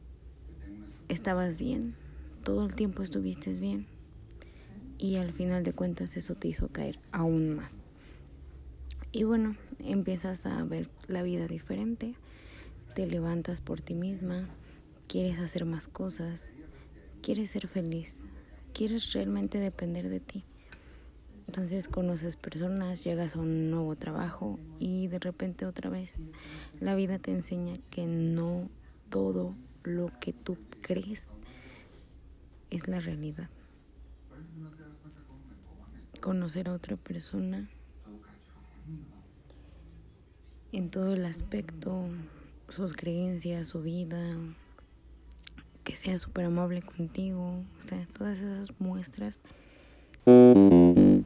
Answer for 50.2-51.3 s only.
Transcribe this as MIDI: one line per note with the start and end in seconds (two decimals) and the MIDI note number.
50.27 50.53 47
50.55 50.68 43
50.71 50.90 41
50.95 51.16 31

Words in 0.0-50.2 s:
Estabas bien, todo el tiempo estuviste bien, y al final de cuentas eso te hizo caer aún más. Y bueno, empiezas a ver la vida diferente, te levantas por ti misma, quieres hacer más cosas, quieres ser feliz, quieres realmente depender de ti. Entonces conoces personas, llegas a un nuevo trabajo y de repente otra vez la vida te enseña que no todo lo que tú crees es la realidad conocer a otra persona en todo el aspecto, sus creencias, su vida, que sea súper amable contigo, o sea, todas esas muestras